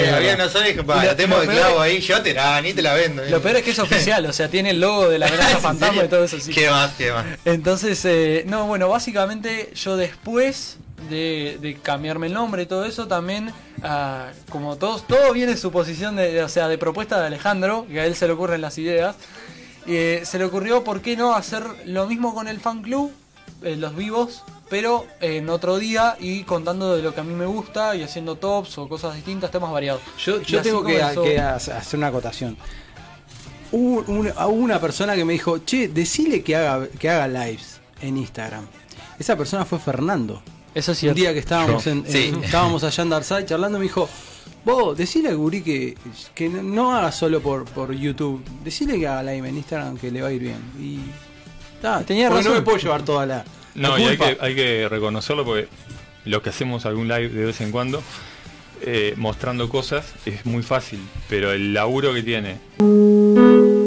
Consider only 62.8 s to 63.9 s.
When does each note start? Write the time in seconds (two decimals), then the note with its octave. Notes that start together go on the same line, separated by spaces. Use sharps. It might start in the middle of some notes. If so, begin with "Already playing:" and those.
Already playing: G#3 G#4
63.36 B3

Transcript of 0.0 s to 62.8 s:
Eh, había una sola lo- la tengo de clavo ahí, llévatela, ni te la vendo. Lo peor es que es oficial, o sea, tiene el logo de la ¿En fantasma y todo eso. Sí. ¿Qué más? ¿Qué más? Entonces, eh, no, bueno, básicamente yo después de, de cambiarme el nombre y todo eso, también, ah, como todos, todo viene su posición, de, de- o sea, de propuesta de Alejandro, que a él se le ocurren las ideas, eh, se le ocurrió, ¿por qué no hacer lo mismo con el fan club, eh, los vivos, pero en otro día y contando de lo que a mí me gusta y haciendo tops o cosas distintas, temas variados. Yo, yo tengo que, hacer una acotación. hubo una, hubo una persona que me dijo, che, decile que haga, que haga lives en Instagram. Esa persona fue Fernando. Eso es Un día que estábamos, en, en- Sí. estábamos allá en Darside charlando, me dijo, vos, decile al gurí que, que no- haga solo por, por YouTube, decile que haga live en Instagram que le va a ir bien. Y ta, Tenía porque no razón. me puedo llevar toda la, la No, y hay que, hay que reconocerlo porque los que hacemos algún live de vez en cuando, eh, mostrando cosas, es muy fácil. Pero el laburo que tiene